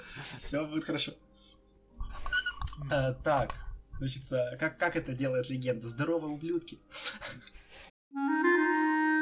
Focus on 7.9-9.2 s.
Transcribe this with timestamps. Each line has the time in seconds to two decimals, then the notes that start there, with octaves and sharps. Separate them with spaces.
8.14 C#4
8.28 D#4
8.43 F4
8.57 D#4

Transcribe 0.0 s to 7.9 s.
Все будет хорошо. Э, Так, значит, э, как, как это делает легенда? Здоровые ублюдки.